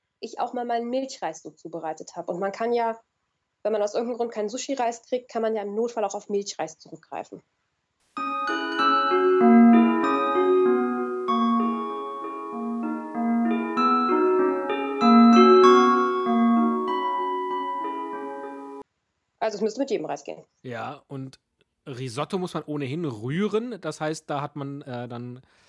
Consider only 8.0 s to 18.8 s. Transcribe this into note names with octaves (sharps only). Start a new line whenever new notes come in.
C#4 D#6
E4 G#4 F#6
F#6
C#4 E6
F#4
A#3
E4 G#4
C#4 D#6
F#4
B3
F#4
A#3 C#6
E4 G#4
C#4
E4 G#4
A#3
D#4 G#4
A#3
E4
G#4
B3 E6
D#4 F#4
C#4
G#4
A#3 E6
C#4 F#4 E6
B3 C#6
F#4
A#3
D#4 F#4
C#4 B5
F#4
C#4 B5
E4 G#4
C#4
G#4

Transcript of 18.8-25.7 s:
Also es müsste mit jedem Reis gehen. Ja, und Risotto muss man ohnehin rühren. Das heißt, da hat man äh, dann